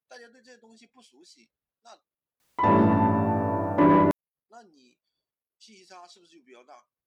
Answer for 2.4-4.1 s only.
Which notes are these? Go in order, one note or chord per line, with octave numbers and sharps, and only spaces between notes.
B5
A1 G2 E3 A3 C#4 A5
A5
F#2 E3 G3 D4 B5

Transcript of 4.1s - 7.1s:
那你信息差是不是就比较大？